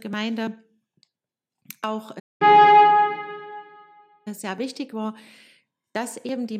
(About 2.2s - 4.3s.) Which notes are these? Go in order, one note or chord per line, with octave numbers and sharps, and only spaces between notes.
G#4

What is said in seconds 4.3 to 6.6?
sehr wichtig war, dass eben die